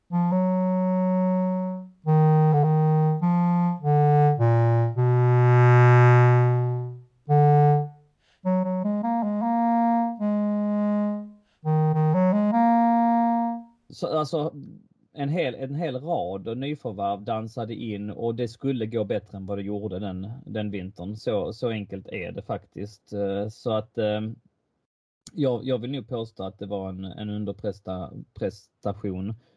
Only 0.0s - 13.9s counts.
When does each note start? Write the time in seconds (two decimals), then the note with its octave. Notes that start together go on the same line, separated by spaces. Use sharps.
0.12 F3
0.32 F#3
2.06 D#3
2.53 D3
2.64 D#3
3.22 F3
3.80 D3
4.38 A#2
4.97 B2
7.29 D3
8.45 F#3
8.64 F#3
8.84 G#3
9.03 A#3
9.23 G#3
9.42 A#3
10.20 G#3
11.65 D#3
11.94 D#3
12.14 F#3
12.33 G#3
12.52 A#3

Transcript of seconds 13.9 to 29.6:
Så, alltså, en hel, en hel rad nyförvärv dansade in och det skulle gå bättre än vad det gjorde den, den vintern. Så, så enkelt är det faktiskt. Eh, så att eh, jag, jag vill nog påstå att det var en, en underprestation